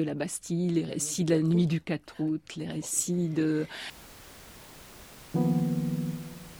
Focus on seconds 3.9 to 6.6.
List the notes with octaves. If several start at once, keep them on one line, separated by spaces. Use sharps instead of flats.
D#3 F3 A#3 B3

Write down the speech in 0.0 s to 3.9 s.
la Bastille, les récits de la nuit du 4 août, les récits de,